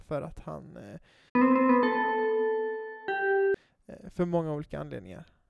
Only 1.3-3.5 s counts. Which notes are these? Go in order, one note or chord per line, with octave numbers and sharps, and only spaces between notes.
B3
C4
C4
B3
A4
G4